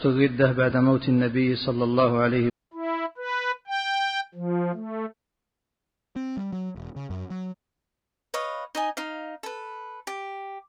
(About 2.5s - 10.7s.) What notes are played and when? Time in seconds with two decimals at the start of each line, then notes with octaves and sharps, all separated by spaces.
2.73 E4
3.18 B4
3.67 G5
4.35 F3
4.73 A3
6.16 C4
6.37 G3
6.53 F#3
6.75 E1
6.96 C#3
7.10 F#2
7.30 F#3
8.34 B4 C#5 D#5 F5
8.75 D#4 D#5 G#5
8.97 D#4 F5
9.43 A4 B4
10.07 G4